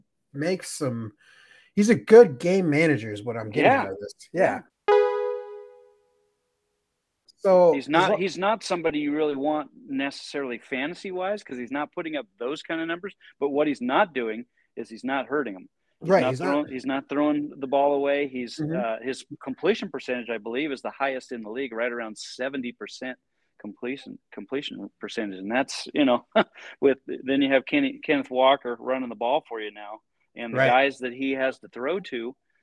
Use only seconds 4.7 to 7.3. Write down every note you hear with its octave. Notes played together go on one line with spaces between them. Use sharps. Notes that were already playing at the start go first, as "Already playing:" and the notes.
G#4 B4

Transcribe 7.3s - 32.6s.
So He's not. He's not somebody you really want necessarily fantasy wise because he's not putting up those kind of numbers. But what he's not doing is he's not hurting them. He's right. Not He's throwing, not. he's not throwing the ball away. He's Mhm. uh, his completion percentage, I believe, is the highest in the league, right around seventy percent completion completion percentage, and that's you know with then you have Kenny, Kenneth Walker running the ball for you now, and the Right. guys that he has to throw to,